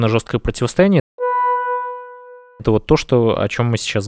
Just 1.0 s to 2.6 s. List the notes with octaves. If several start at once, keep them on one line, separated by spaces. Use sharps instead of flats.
B4